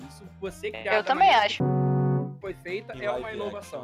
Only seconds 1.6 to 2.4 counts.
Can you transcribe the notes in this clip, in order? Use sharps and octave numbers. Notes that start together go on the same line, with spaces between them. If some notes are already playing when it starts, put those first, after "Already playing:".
Already playing: C#3 F#3 B3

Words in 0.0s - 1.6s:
Isso você criar Eu também maneira que acho.